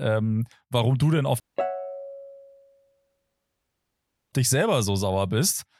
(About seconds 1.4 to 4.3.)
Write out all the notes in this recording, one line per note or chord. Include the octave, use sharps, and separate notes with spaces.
C#5 E5 F#5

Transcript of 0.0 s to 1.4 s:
ähm, warum du denn auf